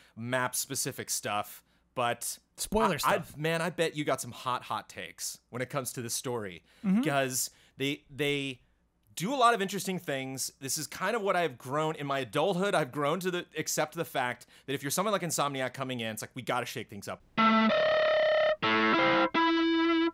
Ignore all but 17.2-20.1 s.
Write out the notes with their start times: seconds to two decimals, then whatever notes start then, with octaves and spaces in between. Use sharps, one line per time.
17.38 A3
17.70 D5 D#5
18.63 A2
18.94 E4 C5
19.35 E4